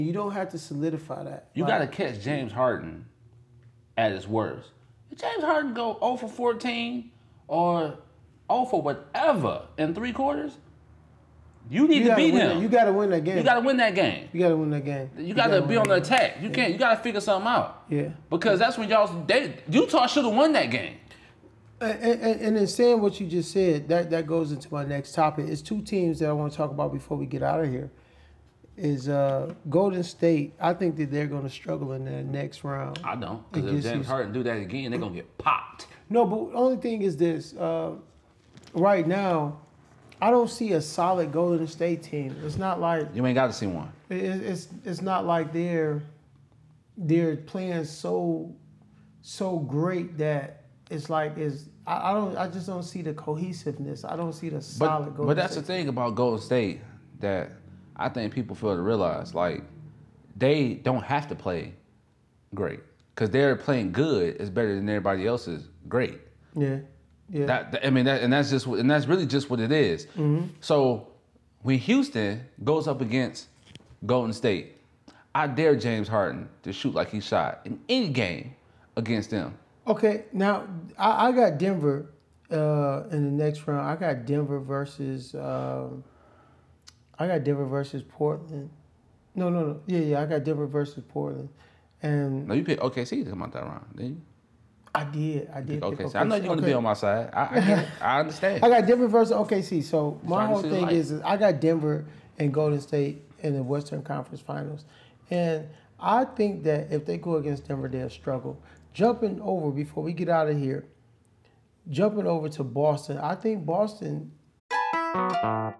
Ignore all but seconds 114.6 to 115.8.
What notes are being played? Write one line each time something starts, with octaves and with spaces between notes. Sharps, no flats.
B4 G#5 A5
E4 E5
F#3 B3
F4 G4
A2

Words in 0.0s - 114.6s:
You don't have to solidify that. You Like, got to catch James Harden at his worst. If James Harden go 0 for 14 or 0 for whatever in three quarters, you need You to gotta beat him. that- You got to win that game. You got to win that game. You got to win that game. You got to gotta be on the attack. You can't. You got to figure something out. Yeah. Because that's when y'all. They, Utah should have won that game. And, and, and in saying what you just said, that, that goes into my next topic. It's two teams that I want to talk about before we get out of here. Is uh, Golden State? I think that they're going to struggle in that next round. I don't. Because if James Harden do that again, they're gonna get popped. No, but the only thing is this. Uh, right now, I don't see a solid Golden State team. It's not like You ain't got to see one. it- it's it's not like they're they're playing so so great that it's like is I, I don't I just don't see the cohesiveness. I don't see the solid But, Golden but that's the thing about Golden State that I think people fail to realize. Like, they don't have to play great because they're playing good is better than everybody else's great. Yeah. Yeah. That, I mean, that, and that's just what, and that's really just what it is. Mm-hmm. So when Houston goes up against Golden State, I dare James Harden to shoot like he shot in any game against them. Okay, now I, I got Denver uh, in the next round. I got Denver versus um, I got Denver versus Portland. No, no, no. Yeah, yeah. I got Denver versus Portland, and No, you pick OKC to come out that round. Didn't you? I did. I did. Okay, pick I know you're gonna be on my side. I, I, get it. I understand. I got Denver versus OKC. So my Trying to whole see the thing light. is, is I got Denver and Golden State in the Western Conference Finals, and I think that if they go against Denver, they'll struggle. Jumping over before we get out of here, jumping over to Boston, I think Boston